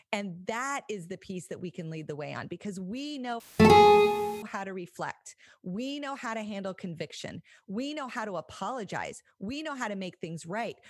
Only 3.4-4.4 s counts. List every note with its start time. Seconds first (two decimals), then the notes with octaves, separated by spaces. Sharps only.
3.59 A3
3.65 A4
3.70 G#4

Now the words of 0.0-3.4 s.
And that is the piece that we can lead the way on because we know